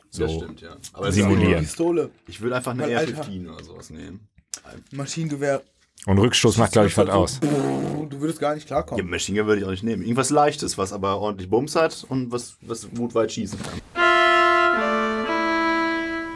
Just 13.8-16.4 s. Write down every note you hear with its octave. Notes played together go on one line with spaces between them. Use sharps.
F4 E5
A3 D5
E4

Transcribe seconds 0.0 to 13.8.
So. das stimmt, ja. Aber Simulieren. Eine Pistole, Ich würde einfach eine Weil, Alter. R15 oder sowas nehmen. Maschinengewehr. Und Rückstoß macht, glaube ich, was aus. Du würdest gar nicht Ja, klarkommen. Machine Gun würde ich auch nicht nehmen. Irgendwas Leichtes, was aber ordentlich Bums hat und was, was gut weit schießen kann.